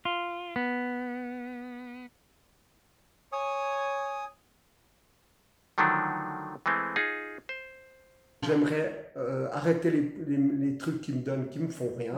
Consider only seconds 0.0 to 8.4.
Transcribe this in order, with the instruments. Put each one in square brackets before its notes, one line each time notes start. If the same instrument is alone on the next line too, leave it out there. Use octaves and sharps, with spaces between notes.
[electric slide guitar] F4
B3
[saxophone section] C#5 [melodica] G#5 D#6
[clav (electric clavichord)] D3 D#3 F3 F#3 A3 D4
E3 G#3 A3 C4
D#4 F4 G#4
C5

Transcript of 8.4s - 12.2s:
j'aimerais euh, arrêter les, les- les trucs qui me donnent, qui me font rien.